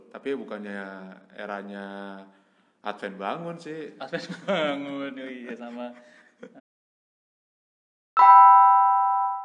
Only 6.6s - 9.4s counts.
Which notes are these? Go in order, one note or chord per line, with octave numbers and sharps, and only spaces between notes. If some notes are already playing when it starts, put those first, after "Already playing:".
G5 B5 E6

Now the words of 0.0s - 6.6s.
Tapi bukannya eranya Advent bangun sih. Aspen bangun, oh iya sama.